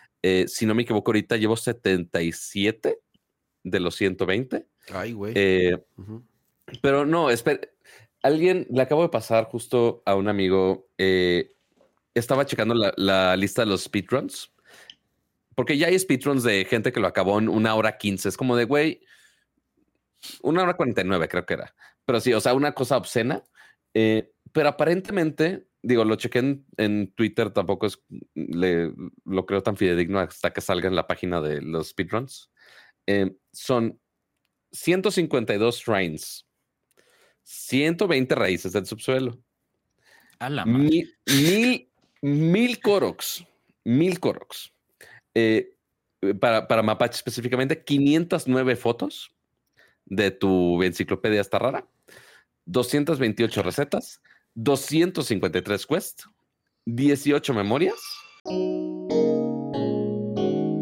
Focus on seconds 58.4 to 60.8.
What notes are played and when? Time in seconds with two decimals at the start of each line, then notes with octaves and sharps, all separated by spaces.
58.46 F#3 D#4 F#4
59.10 C#3 A#3 D#4 G#4
59.73 A#2 G#3 C#4
60.36 D#3 G#3 C#4 F#4